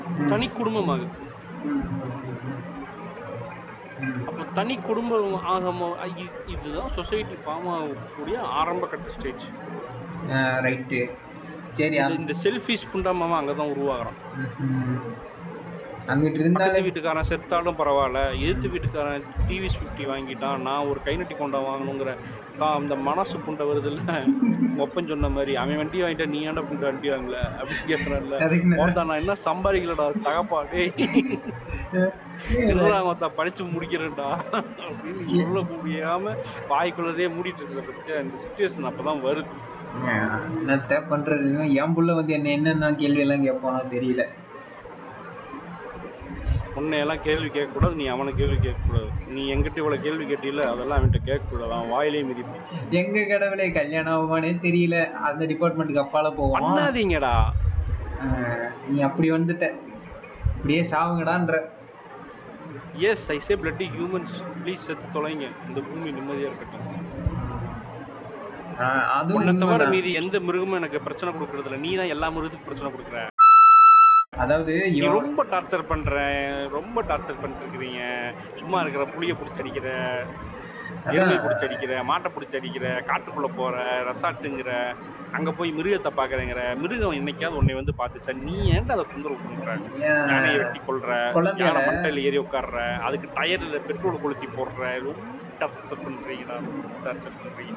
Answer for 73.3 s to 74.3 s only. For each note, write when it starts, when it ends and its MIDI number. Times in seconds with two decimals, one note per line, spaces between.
73.39 74.19 88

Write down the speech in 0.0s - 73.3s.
தனி குடும்பம் ஆகுது ம் அப்போ தனி குடும்பம் ஆகும் இதுதான் சொசைட்டி ஃபார்ம் ஆகக்கூடிய ஆரம்ப கட்ட ஸ்டேஜ். ரைட்டு. சரி இந்த செல்ஃபிஷ் புண்டாமவன் அங்கே தான் உருவாகிறான். அங்கிட்டு இருந்தாலே வீட்டுக்காரன் செத்தாலும் பரவாயில்ல. எதிர்த்து வீட்டுக்காரன் டிவி ஃபிஃப்டி வாங்கிட்டான். நான் ஒரு கைநட்டி கொண்டா வாங்கணுங்கிற தான் அந்த மனசு புண்டை வருதுல்ல. ஒப்பன் சொன்ன மாதிரி அவன் வண்டி வாங்கிட்டா நீ ஏன்டா புண்டை வண்டி வாங்கல? அப்படின்னு கேட்கறேன்ல ஒருத்தன் நான் என்ன சம்பாதிக்கலடா தகப்பா டேய் ஒருத்தன் படிச்சு முடிக்கிறேன்டா? அப்படின்னு சொல்ல முடியாம வாய்க்குள்ளதே மூடிட்டு இருக்கிற இந்த சுச்சுவேஷன் அப்பதான் வருது. என்னத்த பண்றது என் புள்ள வந்து என்ன என்னென்ன கேள்வி எல்லாம் கேட்பானோ தெரியல. உன்னை எல்லாம் கேள்வி கேட்கக்கூடாது நீ அவனை கேள்வி கேட்கக்கூடாது. நீ எங்கிட்ட இவ்வளவு கேள்வி கேட்டில அதெல்லாம் அவன்கிட்ட கேட்கக்கூடாது. அவன் வாயிலே மிதிப்பான். எங்க கடவுளே கல்யாணம் ஆகுமானே தெரியல. அந்த டிபார்ட்மெண்ட்டுக்கு அப்பால போவோம் பண்ணாதீங்கடா. நீ அப்படி வந்துட்ட. இப்படியே சாவுங்கடான்ற. Yes I say bloody humans please செத்து தொலைங்க. இந்த பூமி நிம்மதியா இருக்கட்டும். தவிர. மீதி எந்த மிருகமும் எனக்கு பிரச்சனை கொடுக்கறது இல்ல நீ தான் எல்லா மிருகத்துக்கும் பிரச்சனை கொடுக்குற.